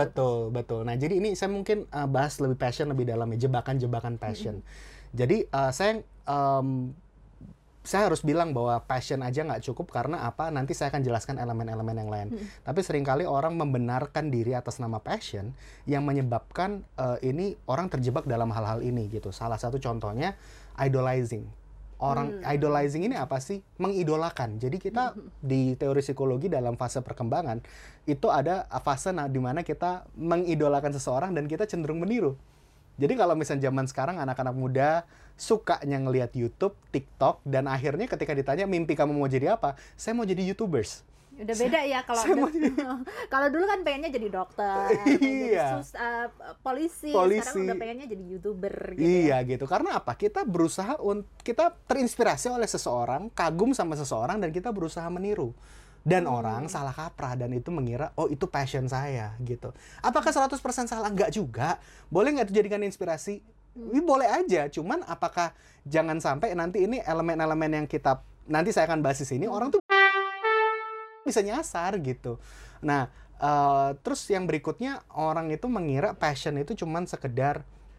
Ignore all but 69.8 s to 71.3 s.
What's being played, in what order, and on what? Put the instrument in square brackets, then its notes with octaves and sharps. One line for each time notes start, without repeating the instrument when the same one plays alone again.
[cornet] G4
A4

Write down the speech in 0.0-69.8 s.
Betul, betul. Nah, jadi ini saya mungkin uh, bahas lebih passion lebih dalam ya, jebakan-jebakan passion. Mm -hmm. Jadi uh, saya um, saya harus bilang bahwa passion aja nggak cukup karena apa? Nanti saya akan jelaskan elemen-elemen yang lain. Hmm. Tapi sering kali orang membenarkan diri atas nama passion yang menyebabkan uh, ini orang terjebak dalam hal-hal ini gitu. Salah satu contohnya idolizing. Orang hmm. idolizing ini apa sih? Mengidolakan. Jadi kita hmm. di teori psikologi dalam fase perkembangan itu ada fase nah, di mana kita mengidolakan seseorang dan kita cenderung meniru. Jadi kalau misalnya zaman sekarang anak-anak muda sukanya ngelihat YouTube, TikTok, dan akhirnya ketika ditanya mimpi kamu mau jadi apa, saya mau jadi YouTubers. Udah beda ya kalau kalau dulu kan pengennya jadi dokter, iya. jadi sus, uh, polisi, polisi, sekarang udah pengennya jadi youtuber. Gitu ya. iya ya. gitu. Karena apa? Kita berusaha untuk kita terinspirasi oleh seseorang, kagum sama seseorang, dan kita berusaha meniru dan hmm. orang salah kaprah dan itu mengira oh itu passion saya gitu. Apakah 100% salah? Enggak juga. Boleh nggak dijadikan inspirasi? Hmm. Ini boleh aja, cuman apakah jangan sampai nanti ini elemen-elemen yang kita nanti saya akan bahas di sini, orang tuh